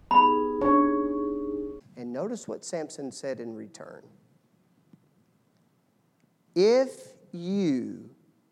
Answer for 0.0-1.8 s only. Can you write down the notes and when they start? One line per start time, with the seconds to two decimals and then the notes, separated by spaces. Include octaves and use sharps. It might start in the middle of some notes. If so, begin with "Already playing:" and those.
0.11 B3 D#4 G4 G#4 B5
0.61 C#4 D4 C#5